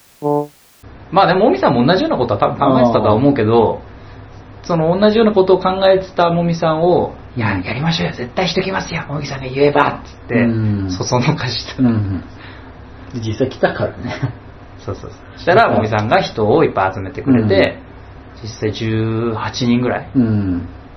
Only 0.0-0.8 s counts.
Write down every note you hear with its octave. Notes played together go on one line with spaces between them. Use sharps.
D3